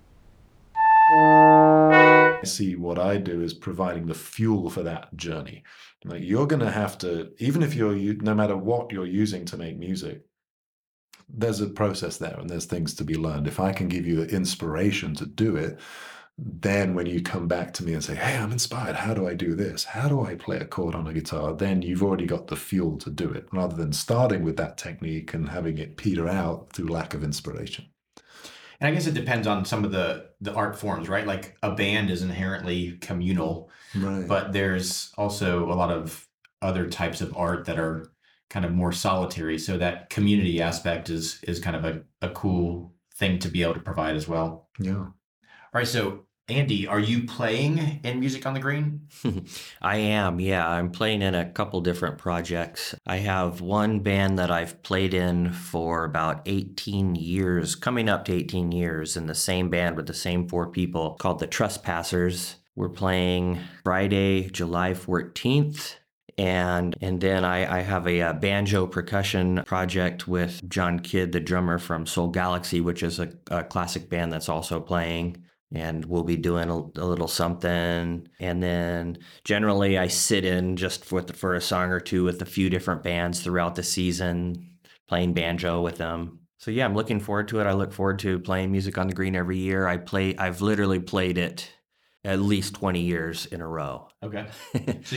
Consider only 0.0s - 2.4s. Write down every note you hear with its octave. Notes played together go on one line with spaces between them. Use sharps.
A5
D#3
F#4 B4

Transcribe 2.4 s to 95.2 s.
see what i do as providing the fuel for that journey. Like you're going to have to even if you're no matter what you're using to make music there's a process there and there's things to be learned. If i can give you the inspiration to do it then when you come back to me and say, Hey, I'm inspired. How do I do this? How do I play a chord on a guitar? Then you've already got the fuel to do it rather than starting with that technique and having it peter out through lack of inspiration. And I guess it depends on some of the the art forms, right? Like a band is inherently communal, right. but there's also a lot of other types of art that are kind of more solitary. So that community aspect is is kind of a, a cool thing to be able to provide as well. Yeah. All right, so Andy, are you playing in Music on the Green? I am, yeah. I'm playing in a couple different projects. I have one band that I've played in for about 18 years, coming up to 18 years, in the same band with the same four people called the Trespassers. We're playing Friday, July 14th. And and then I, I have a, a, banjo percussion project with John Kidd, the drummer from Soul Galaxy, which is a, a classic band that's also playing and we'll be doing a, a, little something. And then generally, I sit in just for, for a song or two with a few different bands throughout the season, playing banjo with them. So yeah, I'm looking forward to it. I look forward to playing music on the green every year. I play. I've literally played it at least 20 years in a row. Okay. so